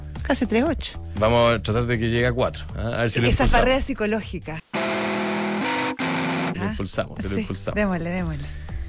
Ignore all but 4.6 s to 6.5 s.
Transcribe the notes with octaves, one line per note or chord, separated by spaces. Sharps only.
G#3 E4 F#4 C5 E5
C4 D#4 B4 A#5
E3 F#3 A#3 C4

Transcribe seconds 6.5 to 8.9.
Si lo ¿ah? impulsamos, si lo impulsamos. Démosle, démosle.